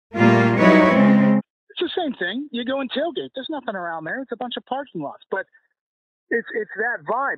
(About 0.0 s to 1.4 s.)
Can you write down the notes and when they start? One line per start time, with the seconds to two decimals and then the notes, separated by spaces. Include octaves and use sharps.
0.15 A#2 G3 A3 A#3 F4
0.57 F#3 G3 D#4 E4 B4 C#5
0.93 C#3 G#3 C4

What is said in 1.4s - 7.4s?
It's the same thing. You go and tailgate. There's nothing around there. It's a bunch of parking lots, but it's it's that vibe.